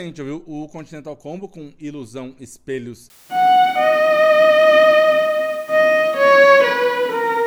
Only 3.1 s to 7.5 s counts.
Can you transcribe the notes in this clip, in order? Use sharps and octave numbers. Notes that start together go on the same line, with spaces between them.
F#5
D#5
D#5
C#5
B4
A#4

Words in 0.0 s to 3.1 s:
a gente ouviu o Continental Combo com Ilusão, Espelhos